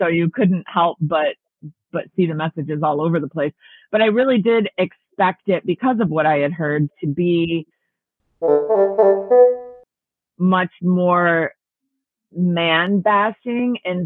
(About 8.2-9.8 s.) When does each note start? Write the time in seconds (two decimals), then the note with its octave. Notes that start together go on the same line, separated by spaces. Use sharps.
8.42 E3
8.47 D3
8.69 A3
8.75 G3
8.98 A3
9.03 G3
9.30 B3